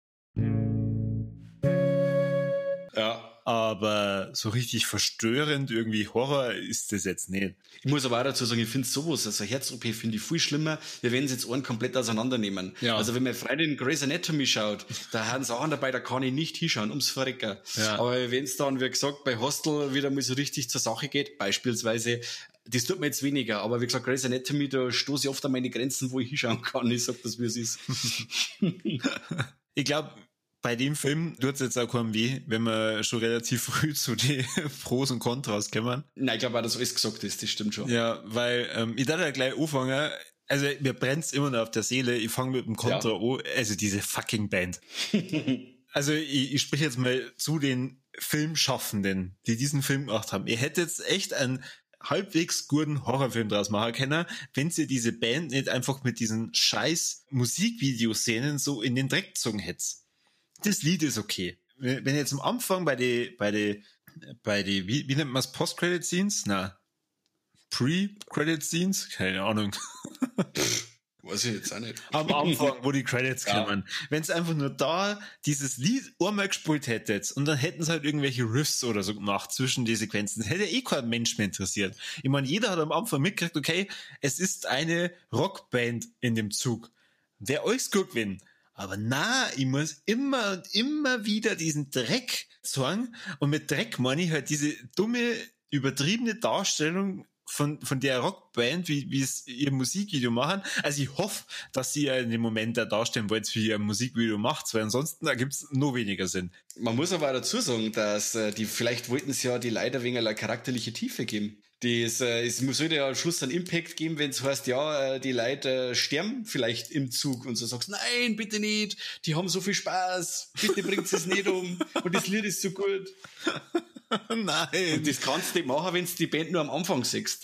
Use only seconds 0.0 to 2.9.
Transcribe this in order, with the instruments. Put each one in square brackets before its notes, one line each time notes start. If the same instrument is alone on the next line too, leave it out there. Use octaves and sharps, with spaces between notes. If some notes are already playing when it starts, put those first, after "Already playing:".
[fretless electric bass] A1 A2 C#3
[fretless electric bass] C#3 F3 [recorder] C#5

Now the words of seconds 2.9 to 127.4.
Ja. Aber so richtig verstörend, irgendwie Horror ist das jetzt nicht. Ich muss aber auch dazu sagen, ich finde sowas, also Herz-OP finde ich viel schlimmer. Wir werden es jetzt Ohren komplett auseinandernehmen. Ja. Also wenn meine Freundin Grey's Anatomy schaut, da haben Sachen dabei, da kann ich nicht hinschauen, ums Verrecker. Ja. Aber wenn es dann, wie gesagt, bei Hostel wieder mal so richtig zur Sache geht, beispielsweise, das tut mir jetzt weniger, aber wie gesagt, Grey's Anatomy, da stoße ich oft an meine Grenzen, wo ich hinschauen kann. Ich sag das, wie es ist. ich glaube, bei dem Film tut es jetzt auch keinem weh, wenn wir schon relativ früh zu den Pros und Kontras kommen. Nein, ich glaube auch, dass alles gesagt ist, das stimmt schon. Ja, weil ähm, ich dachte ja gleich anfangen, also mir brennt's immer noch auf der Seele, ich fange mit dem Kontra ja. an, also diese fucking Band. also ich, ich spreche jetzt mal zu den Filmschaffenden, die diesen Film gemacht haben. Ihr hättet jetzt echt einen halbwegs guten Horrorfilm draus machen können, wenn sie diese Band nicht einfach mit diesen scheiß Musikvideoszenen so in den Dreck gezogen hättet das Lied ist okay. Wenn jetzt am Anfang bei die, bei die, bei die, wie, wie nennt man es, Post-Credit-Scenes? Na, Pre-Credit-Scenes? Keine Ahnung. Weiß ich jetzt auch nicht. Am Anfang, wo die Credits ja. kommen. Wenn es einfach nur da dieses Lied einmal gespielt hättet und dann hätten sie halt irgendwelche Riffs oder so gemacht zwischen die Sequenzen, das hätte eh kein Mensch mehr interessiert. Ich meine, jeder hat am Anfang mitgekriegt, okay, es ist eine Rockband in dem Zug. Wer euch gut gewinnen. Aber na, ich muss immer und immer wieder diesen Dreck sagen. Und mit Dreck meine ich halt diese dumme, übertriebene Darstellung von, von der Rockband, wie, wie es ihr Musikvideo machen. Also ich hoffe, dass sie ja in dem Moment da darstellen wollen, wie ihr Musikvideo macht, weil ansonsten da gibt's nur weniger Sinn. Man muss aber dazu sagen, dass äh, die, vielleicht wollten sie ja die Leiter wegen einer charakterliche Tiefe geben. Das, äh, es sollte ja am Schluss einen Impact geben, wenn es heißt, ja, äh, die Leute sterben vielleicht im Zug und so sagst, nein, bitte nicht, die haben so viel Spaß, bitte bringt es nicht um und das Lied ist so gut. Nein. Und das kannst du nicht machen, wenn du die Band nur am Anfang siehst.